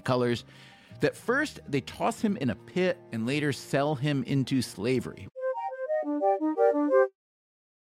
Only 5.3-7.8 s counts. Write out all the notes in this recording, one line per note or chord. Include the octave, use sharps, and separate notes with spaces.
C5
G5 A#5
C5
D#5 F#5
D4
G4 D5 G5
D#4
G4 A#4 D5
D4
G4 C5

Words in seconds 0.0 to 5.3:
colors that first they toss him in a pit and later sell him into slavery.